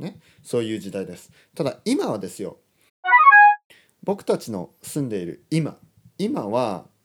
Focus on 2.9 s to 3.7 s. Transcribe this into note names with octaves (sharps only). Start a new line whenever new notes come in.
F#5
B5
D#6
C#6
G#5